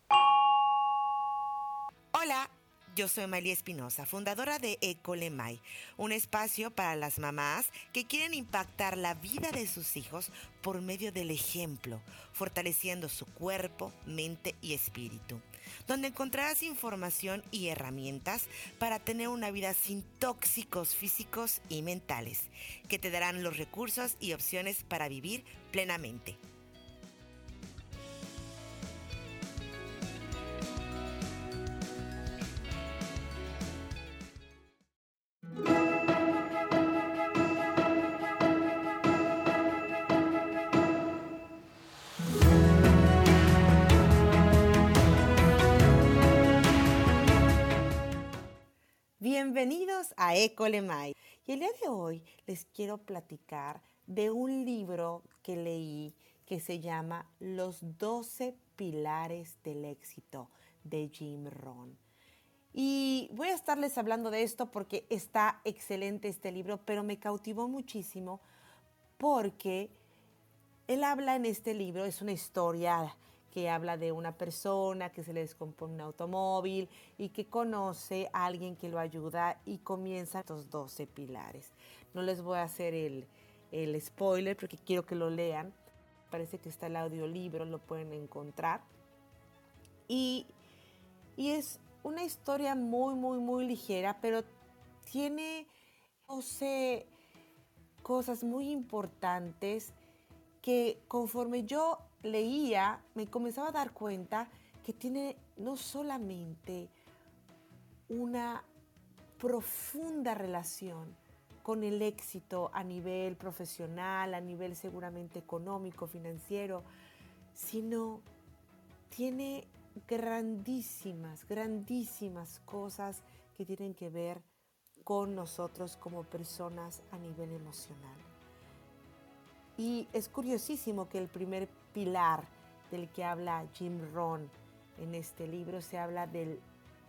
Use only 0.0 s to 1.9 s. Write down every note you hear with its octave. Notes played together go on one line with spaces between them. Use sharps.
G#5 C#6 F7